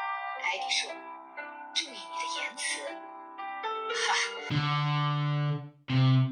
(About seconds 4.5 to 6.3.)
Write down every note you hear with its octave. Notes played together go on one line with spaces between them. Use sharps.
D3
C3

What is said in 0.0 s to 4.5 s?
艾迪说：“注意你的言辞。”哈，